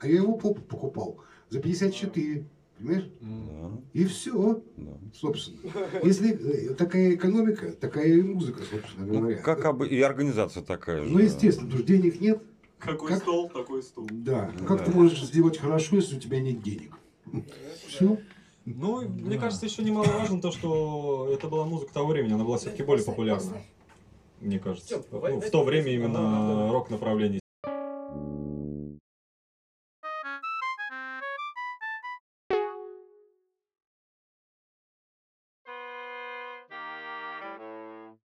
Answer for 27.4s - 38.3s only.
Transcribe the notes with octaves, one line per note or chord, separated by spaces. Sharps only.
C#4 D5
D2
D#5
C#4
E6
C6
G#5
C4
C#5
D6
B5
A5
B5
F#4 G#4
B3 C5
D#3 A#3 G4
A2 G3
A2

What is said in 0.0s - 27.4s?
А я его поп покупал за 54, понимаешь? Да, И все, да. собственно. Если э, такая экономика, такая и музыка, собственно Ну, говоря. как обы- и организация такая же. Ну, естественно, потому что денег нет. Какой Как- стол, такой стул. Да. Как Да. ты можешь сделать хорошо, если у тебя нет денег? Все. Ну, мне кажется, еще немаловажно то, что это была музыка того времени, она была все-таки более популярна. Мне кажется. Ну, в то время именно рок направление.